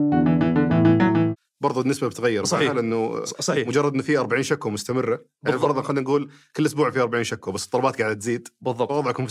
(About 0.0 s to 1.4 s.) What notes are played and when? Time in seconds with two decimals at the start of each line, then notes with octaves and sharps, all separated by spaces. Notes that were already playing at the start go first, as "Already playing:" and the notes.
Already playing: D3
0.12 E2 F#4
0.26 E3
0.41 E2 E3
0.56 D3
0.70 A2 E3
0.85 E3
1.00 A2 F#3
1.15 E3